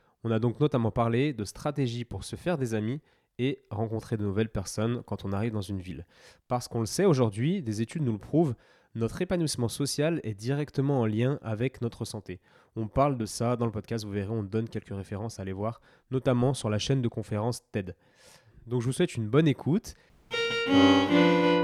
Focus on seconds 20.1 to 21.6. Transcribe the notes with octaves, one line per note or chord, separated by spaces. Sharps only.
A#4
G2 C#4
F3 D4 B4